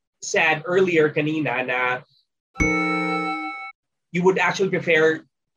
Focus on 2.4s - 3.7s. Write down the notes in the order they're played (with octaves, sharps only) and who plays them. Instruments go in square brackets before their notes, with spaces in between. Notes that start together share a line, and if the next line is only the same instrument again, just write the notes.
[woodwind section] F3 A4 A#4 [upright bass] D#4 [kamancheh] G5 E6 [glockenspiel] C#7